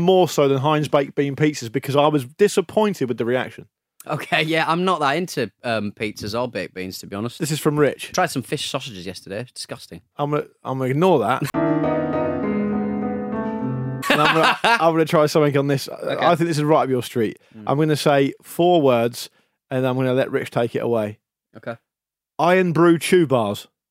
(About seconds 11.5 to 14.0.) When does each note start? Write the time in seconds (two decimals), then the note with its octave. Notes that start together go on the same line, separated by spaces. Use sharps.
11.54 D#3 D4 E4
11.83 B3 D#4
12.13 B3 D#4 F4
12.43 G#3
12.72 B3
13.02 B3
13.32 A3
13.61 C3